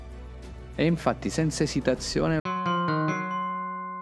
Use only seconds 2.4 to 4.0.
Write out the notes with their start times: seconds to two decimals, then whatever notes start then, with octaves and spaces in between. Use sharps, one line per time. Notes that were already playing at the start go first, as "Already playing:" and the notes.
2.45 F#3 C6
2.66 F3 C6
2.88 D#3 F#6
3.08 F#3 C7
3.31 C6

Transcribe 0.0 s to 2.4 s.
E infatti senza esitazione